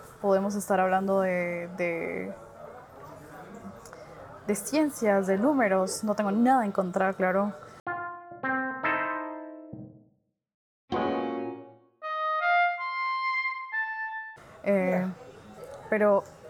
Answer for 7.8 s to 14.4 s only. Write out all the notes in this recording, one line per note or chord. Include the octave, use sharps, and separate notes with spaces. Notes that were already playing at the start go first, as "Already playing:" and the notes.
F4
C4
D#4 E4 A4 C5
A#2 G#3 B3 C#4 F4 F#4
D#5
F5
C6
A5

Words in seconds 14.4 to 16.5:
Eh, pero